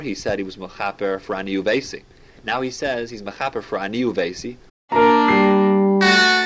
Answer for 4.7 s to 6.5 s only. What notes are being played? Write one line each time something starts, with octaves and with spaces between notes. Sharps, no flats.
A#3 D4 A#4 A#5
G3 C7
A3 F#4 A6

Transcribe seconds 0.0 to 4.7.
he said he was Mechaper for Ani Uvesi. Now he says he's Mechaper for Ani Uvesi,